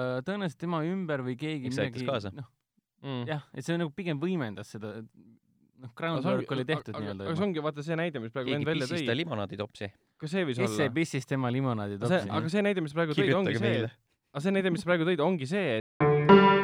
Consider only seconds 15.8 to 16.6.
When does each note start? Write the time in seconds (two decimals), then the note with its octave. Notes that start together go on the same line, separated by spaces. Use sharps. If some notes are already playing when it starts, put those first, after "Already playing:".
16.00 D3
16.29 G3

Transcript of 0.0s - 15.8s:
tõenäoliselt tema ümber või keegi Eks aitas kaasa. noh, Mm. jah, et see nagu pigem võimendas seda, noh, groundwork oli tehtud nii-öelda aga see ongi vaata see näide, mis praegu vend välja pissis ta tõi, limonaaditopsi. ka see võis kes see olla. pissis tema limonaadi aga see, topsi aga? see näide, mis praegu tõid, ongi see aga see näide, mis praegu tõid, ongi see,